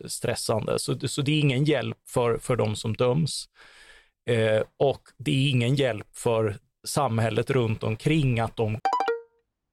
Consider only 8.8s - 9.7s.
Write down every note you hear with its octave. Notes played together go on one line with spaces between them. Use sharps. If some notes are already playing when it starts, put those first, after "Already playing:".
G5
B5
G5
A#4